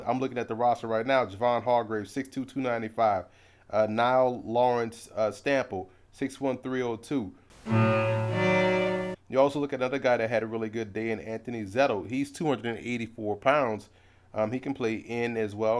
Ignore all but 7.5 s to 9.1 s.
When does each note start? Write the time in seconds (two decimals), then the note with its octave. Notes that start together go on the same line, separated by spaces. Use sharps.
7.67 A2 F#3
8.29 D#3 F#3 D5